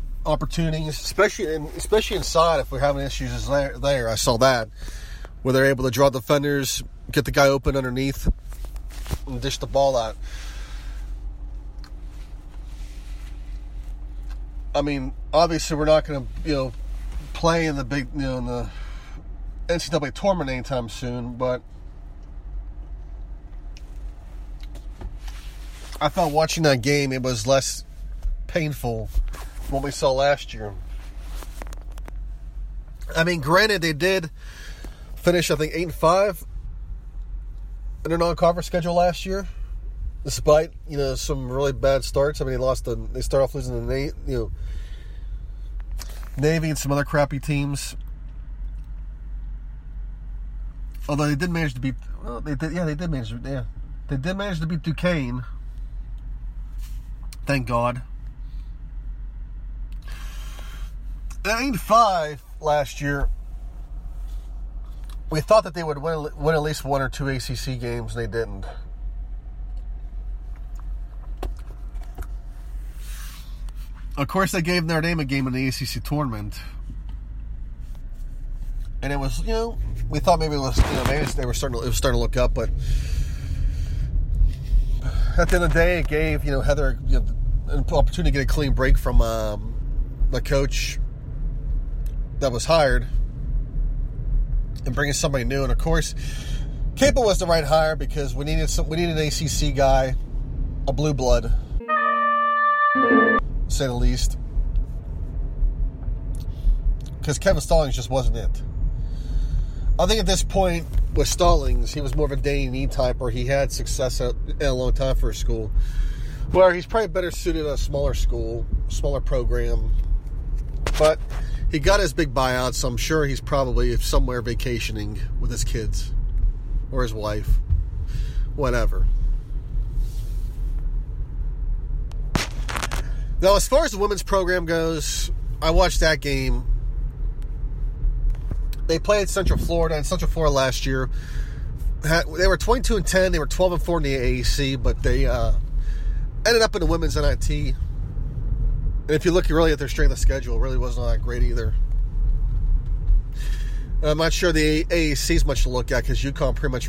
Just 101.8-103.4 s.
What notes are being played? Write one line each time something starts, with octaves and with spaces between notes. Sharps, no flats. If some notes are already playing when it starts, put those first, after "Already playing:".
Already playing: A#3
D#5
D5
C4
A#3
A3 C4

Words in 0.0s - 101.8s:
opportunities, especially in, especially inside. If we're having issues there, there, I saw that where they're able to draw the defenders, get the guy open underneath, and dish the ball out. I mean, obviously, we're not going to, you know, play in the big, you know, in the NCAA tournament anytime soon, but I thought watching that game it was less painful what we saw last year. I mean, granted, they did finish, I think, eight and five in their non-conference schedule last year despite you know some really bad starts. I mean, they lost the they start off losing the you know Navy and some other crappy teams. Although they did manage to beat, well, they did, yeah, they did manage, yeah, they did manage to beat Duquesne. Thank God. Eight five last year, we thought that they would win, win at least one or two ACC games, and they didn't. Of course, they gave Notre Dame a game in the ACC tournament, and it was you know we thought maybe it was you know maybe they were starting to, it was starting to look up, but at the end of the day, it gave you know Heather you know, an opportunity to get a clean break from um, the coach that was hired and bringing somebody new. And of course, Capel was the right hire because we needed some we needed an ACC guy, a blue blood,